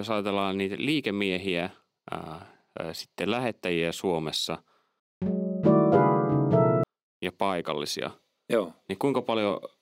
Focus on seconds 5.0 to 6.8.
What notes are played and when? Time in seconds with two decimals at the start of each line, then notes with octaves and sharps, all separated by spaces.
5.22 F#3 G#3
5.63 D#3 G3 A3 E4 F#4 D5
5.92 C#3 G4 G#4 B4 F5
6.29 C#3 D#4
6.51 B2 F3 A4 A#4 E5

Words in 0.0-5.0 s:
jos ajatellaan niitä liikemiehiä, ää, ää, sitten lähettäjiä Suomessa